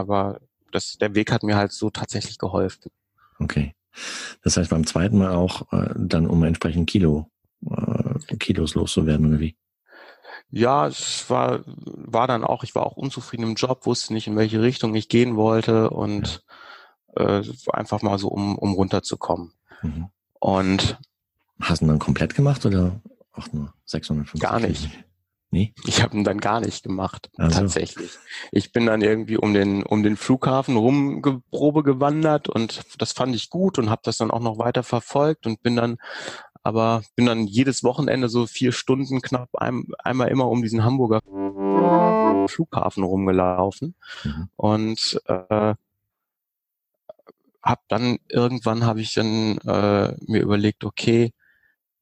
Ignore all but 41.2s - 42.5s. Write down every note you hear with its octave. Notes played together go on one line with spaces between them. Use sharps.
G2
G2
F3 E4
E4
A3
G2 E4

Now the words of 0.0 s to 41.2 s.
aber das, der Weg hat mir halt so tatsächlich geholfen. Okay. Das heißt beim zweiten Mal auch äh, dann um entsprechend Kilo, äh, Kilos loszuwerden oder wie? Ja, es war, war dann auch, ich war auch unzufrieden im Job, wusste nicht, in welche Richtung ich gehen wollte und ja. äh, einfach mal so, um, um runterzukommen. Mhm. Und Hast du ihn dann komplett gemacht oder auch nur 650? Gar nicht. Nee? Ich habe ihn dann gar nicht gemacht, also. tatsächlich. Ich bin dann irgendwie um den um den Flughafen rum Probe gewandert und das fand ich gut und habe das dann auch noch weiter verfolgt und bin dann aber bin dann jedes Wochenende so vier Stunden knapp ein, einmal immer um diesen Hamburger